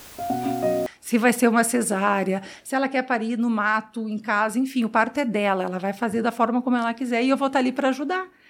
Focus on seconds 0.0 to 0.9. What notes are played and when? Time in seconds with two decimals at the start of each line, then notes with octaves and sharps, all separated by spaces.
0.19 F5
0.30 B2 F#5
0.45 B2 F5
0.62 F#3 D#5